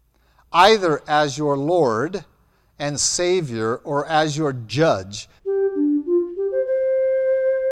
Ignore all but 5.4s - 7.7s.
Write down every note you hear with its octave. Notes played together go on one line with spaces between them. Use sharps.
G4
D4
F4
G4
C5
C5